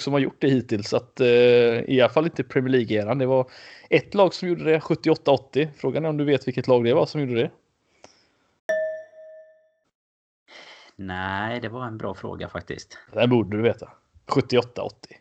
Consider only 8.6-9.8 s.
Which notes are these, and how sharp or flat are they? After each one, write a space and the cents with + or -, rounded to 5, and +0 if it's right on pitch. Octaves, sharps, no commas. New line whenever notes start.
D#5 +25